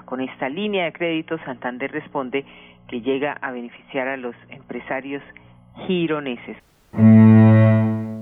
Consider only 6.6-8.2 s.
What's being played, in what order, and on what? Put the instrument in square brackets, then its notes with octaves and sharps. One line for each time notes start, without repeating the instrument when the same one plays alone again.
[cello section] A2